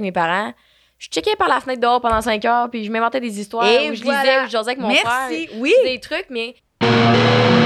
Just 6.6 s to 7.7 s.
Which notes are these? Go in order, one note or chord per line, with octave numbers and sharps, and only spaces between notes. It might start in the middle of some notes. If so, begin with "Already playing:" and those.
A#2 A#3 F#4 A#4
G#4 B4
F#3 A#3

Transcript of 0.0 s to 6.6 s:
mes parents, je checkais par la fenêtre dehors pendant 5 heures, puis je m'inventais des histoires, Et ou je voilà. lisais, ou je jasais avec mon frère. Merci. Oui. Des trucs, mais.